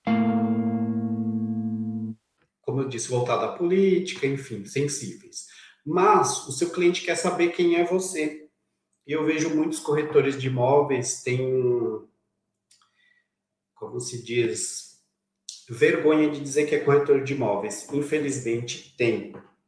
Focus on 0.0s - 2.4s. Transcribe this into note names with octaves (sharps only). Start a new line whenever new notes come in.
A2 A3 A#3 F5